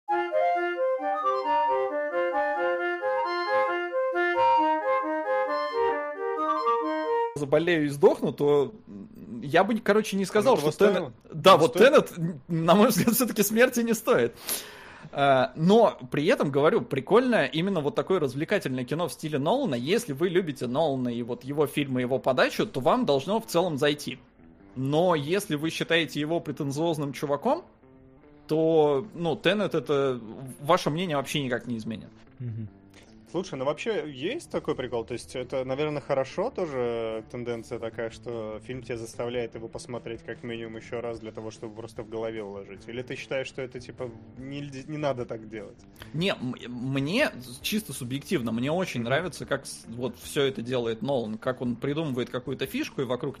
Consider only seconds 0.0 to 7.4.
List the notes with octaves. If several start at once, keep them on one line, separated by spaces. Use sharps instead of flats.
F4 G#5
C5 D#5
F5
F4
C5
D4 G5
D#6
G4 C5 D6
C6
D4 A#5
G4 C5
D4
F4 C5
D4 G#5
F4 C5
F4
G#4 C5
A#5
F4 C6
G#4 C5
F4
C5
F4
C5 A#5
D#4
G#4 C5
D#4
G#4 C5
D4 C6
G4 A#4
D4
G4 A#4
D#4 D#6
D6
C6
A#4
D6
D#4 C6
A#4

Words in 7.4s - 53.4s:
заболею и сдохну, то я бы, короче, не сказал, того что? Теннет... Да, Не вот? Теннет, на мой взгляд, все-таки смерти не стоит. Э, Но при этом, говорю, прикольное именно вот такое развлекательное кино в стиле Нолана. Если вы любите Нолана и вот его фильмы, его подачу, то вам должно в целом зайти. Но если вы считаете его претенциозным чуваком, то, ну, Теннет это ваше мнение вообще никак не изменит. Мгм. Слушай, ну вообще есть такой прикол? То есть это, наверное, хорошо тоже тенденция такая, что фильм тебя заставляет его посмотреть как минимум еще раз для того, чтобы просто в голове уложить? Или ты считаешь, что это типа не, не надо так делать? Не, мне чисто субъективно, мне очень нравится, как вот все это делает Нолан, как он придумывает какую-то фишку и вокруг